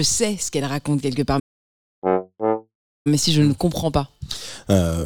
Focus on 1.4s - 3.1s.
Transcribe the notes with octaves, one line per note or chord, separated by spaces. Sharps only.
F#2
A2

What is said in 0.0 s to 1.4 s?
sais ce qu'elle raconte quelque part,